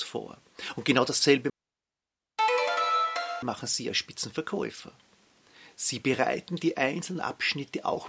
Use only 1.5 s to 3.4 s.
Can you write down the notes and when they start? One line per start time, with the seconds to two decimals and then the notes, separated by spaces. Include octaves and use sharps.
2.39 A4
2.48 B4
2.58 D5
2.67 F5
2.77 E5
3.16 F5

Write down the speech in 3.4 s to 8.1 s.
machen Sie als Spitzenverkäufer. Sie bereiten die einzelnen Abschnitte auch